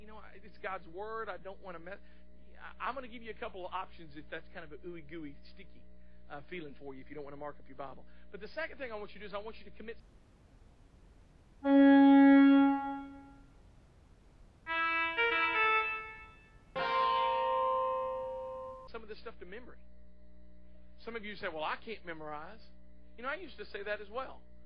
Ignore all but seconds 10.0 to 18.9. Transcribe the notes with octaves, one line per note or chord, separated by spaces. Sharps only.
C#4
E4
A#4
E4
A4
A#3 C4